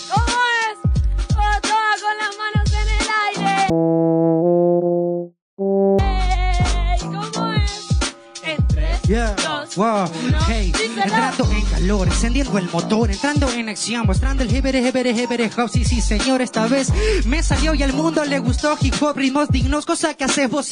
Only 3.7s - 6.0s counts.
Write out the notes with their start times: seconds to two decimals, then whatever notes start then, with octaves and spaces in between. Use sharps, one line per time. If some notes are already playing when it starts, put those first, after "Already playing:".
Already playing: E3
4.42 F3
4.82 F3
5.60 G3